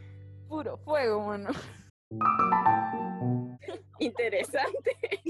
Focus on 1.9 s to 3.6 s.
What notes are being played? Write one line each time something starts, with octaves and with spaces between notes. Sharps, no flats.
A2
D#6
D6 E6
F#3 A#3 D6 E6
A5 B5
A2 G5 A5
F#3 A#3
B2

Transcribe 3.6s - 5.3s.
Interesante.